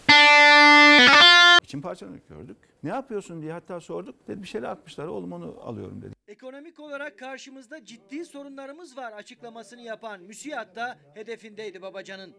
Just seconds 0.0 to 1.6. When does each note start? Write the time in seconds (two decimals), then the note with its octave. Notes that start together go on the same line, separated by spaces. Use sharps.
0.09 D4
0.99 B3
1.07 C#4
1.13 D4
1.20 F4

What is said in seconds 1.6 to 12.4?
İçim parçalanıyor. Gördük. Ne yapıyorsun diye hatta sorduk. Dedi bir şeyler atmışlar oğlum onu alıyorum dedi. Ekonomik olarak karşımızda ciddi sorunlarımız var açıklamasını yapan müsiyat da hedefindeydi Babacan'ın.